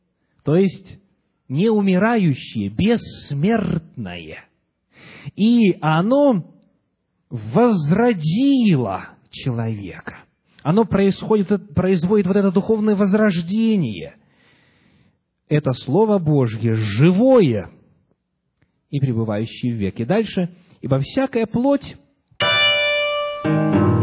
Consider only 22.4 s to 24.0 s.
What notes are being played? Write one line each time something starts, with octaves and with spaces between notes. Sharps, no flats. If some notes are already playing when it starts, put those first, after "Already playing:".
B4 D5 E5 G5
D#3 G#3
G2 A#2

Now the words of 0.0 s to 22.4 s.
то есть неумирающее, бессмертное. И оно возродило человека. Оно происходит, производит вот это духовное возрождение. Это Слово Божье живое и пребывающее в веке. Дальше– Ибо всякая плоть,